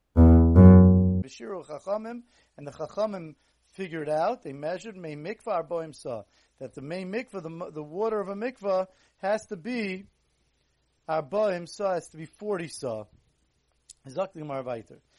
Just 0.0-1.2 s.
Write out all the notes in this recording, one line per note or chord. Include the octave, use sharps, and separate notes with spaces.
E2
F#2